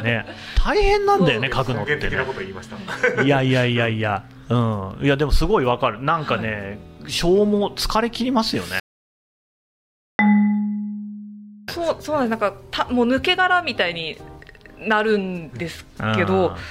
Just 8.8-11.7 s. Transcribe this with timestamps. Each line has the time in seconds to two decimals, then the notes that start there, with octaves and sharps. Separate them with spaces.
10.19 G#3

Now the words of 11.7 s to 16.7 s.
そうそうなんかたもう抜け殻みたいになるんですけど、